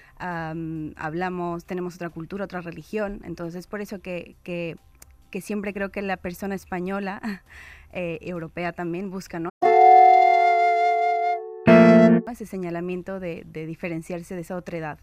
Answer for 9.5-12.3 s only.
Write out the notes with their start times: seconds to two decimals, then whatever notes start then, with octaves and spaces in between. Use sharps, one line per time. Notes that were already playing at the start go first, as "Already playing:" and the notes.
9.62 F#4 A4 F5
11.67 F3 A3 A#3 E5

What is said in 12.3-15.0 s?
Ese señalamiento de, de diferenciarse de esa otra edad.